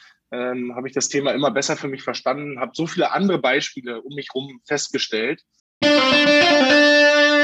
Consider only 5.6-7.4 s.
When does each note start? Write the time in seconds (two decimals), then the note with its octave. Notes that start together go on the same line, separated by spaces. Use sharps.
5.83 D4
5.98 C4
6.12 D4
6.27 D4
6.41 F4
6.50 D4
6.61 C4
6.70 D4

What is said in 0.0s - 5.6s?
ähm, habe ich das Thema immer besser für mich verstanden, habe so viele andere Beispiele um mich herum festgestellt